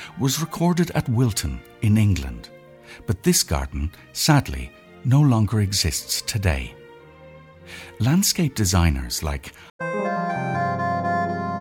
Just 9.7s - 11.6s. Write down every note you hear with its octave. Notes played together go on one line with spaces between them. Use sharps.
E3 C5
G#3
G3
F4
F3
G5
C3
G2 F4
F4
F4
F4